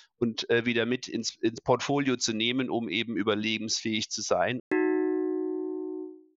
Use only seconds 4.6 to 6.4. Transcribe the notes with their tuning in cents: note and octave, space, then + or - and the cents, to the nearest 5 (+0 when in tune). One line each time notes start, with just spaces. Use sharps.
D#4 +0 F#4 +0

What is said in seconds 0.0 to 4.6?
und äh, wieder mit ins, ins, Portfolio zu nehmen, um eben überlebensfähig zu sein.